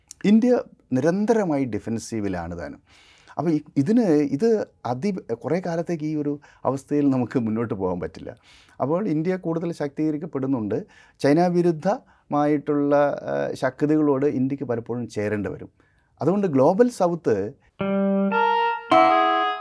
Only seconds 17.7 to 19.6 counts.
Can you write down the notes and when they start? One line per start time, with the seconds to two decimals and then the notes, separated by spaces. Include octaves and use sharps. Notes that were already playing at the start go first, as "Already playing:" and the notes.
17.81 G3
18.32 A#4 A5
18.92 A#3 E4 F#5 C6 E6
19.10 G#4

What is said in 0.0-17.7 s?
ഇന്ത്യ നിരന്തരമായി ഡിഫെൻസീവിലാണ് താനും. അപ്പോൾ ഇതിന് ഇത് അതി കുറേ കാലത്തേക്ക് ഈ ഒരു അവസ്ഥയിൽ നമുക്ക് മുന്നോട്ട് പോകാൻ പറ്റില്ല. അപ്പോൾ ഇന്ത്യ കൂടുതൽ ശാക്തീകരിക്കപ്പെടുന്നുണ്ട്. ചൈന വിരുദ്ധമായിട്ടുള്ള ശക്തികളോട് ഇന്ത്യയ്ക്ക് പലപ്പോഴും ചേരേണ്ടി വരും. അതുകൊണ്ട് ഗ്ലോബൽ സൗത്ത്